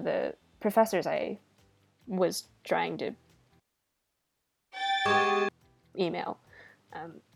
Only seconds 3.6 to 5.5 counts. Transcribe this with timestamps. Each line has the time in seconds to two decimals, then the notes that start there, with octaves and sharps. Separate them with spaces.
4.75 G5 A6
5.05 G#3 B3 G4 C#6 D6 G#6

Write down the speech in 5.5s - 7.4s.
email. Um,